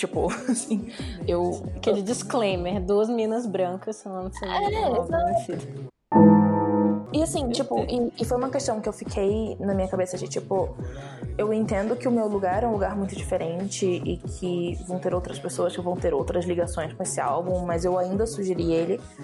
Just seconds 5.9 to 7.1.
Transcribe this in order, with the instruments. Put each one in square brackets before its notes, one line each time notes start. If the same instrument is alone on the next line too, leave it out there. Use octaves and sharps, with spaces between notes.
[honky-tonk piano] G#2 E3 A5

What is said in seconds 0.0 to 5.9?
Tipo, assim, eu. Aquele disclaimer: duas minas brancas falando sobre é, exato.